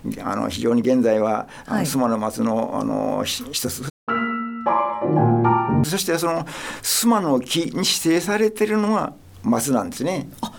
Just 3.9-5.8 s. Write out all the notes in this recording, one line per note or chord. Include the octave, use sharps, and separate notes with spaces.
A#3 E6 F6 B6
D5 G#5 A#5 C6 D6
D#3 F#3 C4 F4 D5
A#2 F4 F#4 G5 G#5
G5 A5 A#5 D6 F6
F#1 D#2 D4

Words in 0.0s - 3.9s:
あの非常に現在はあのの松のあのひ一つ。